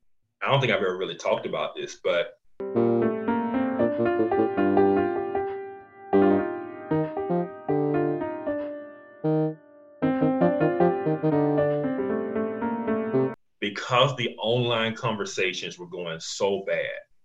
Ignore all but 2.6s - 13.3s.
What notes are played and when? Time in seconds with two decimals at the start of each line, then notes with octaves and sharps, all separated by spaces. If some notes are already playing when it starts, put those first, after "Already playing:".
Already playing: G3 C4
2.75 A#2 G3
3.02 A3
3.28 A#3
3.54 C4
3.79 A#2 D4
3.99 A#2
4.05 F4
4.18 A2
4.31 G4
4.38 A2
4.57 G2 F4
4.77 G4
4.97 F4
5.16 G4
5.35 G4
6.13 G2 G4
6.22 F4
6.30 D#4
6.39 F4
6.91 D#3 D#4
7.17 G4
7.30 F3
7.68 D3 G4
7.94 F4
8.21 D#4
8.47 D4
9.24 D#3
10.02 D#3 C4
10.21 D#3 C4
10.41 F3 D4
10.60 D#3 F4
10.80 F3 G4
11.06 D#3
11.23 D#3
11.32 D3 D#4
11.58 D4
11.84 C4
11.98 G3
12.10 A3
12.35 A3
12.62 A#3
12.87 A3
13.14 C3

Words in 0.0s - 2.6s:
I don't think I've ever really talked about this, but